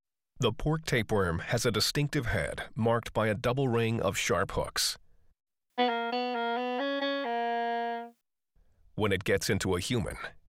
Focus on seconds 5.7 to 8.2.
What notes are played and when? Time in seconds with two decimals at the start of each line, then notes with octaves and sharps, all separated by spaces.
5.78 B3
5.89 A#3
6.12 B3
6.35 A#3
6.57 B3
6.79 C#4
7.01 C#4
7.24 A#3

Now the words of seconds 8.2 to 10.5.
When it gets into a human,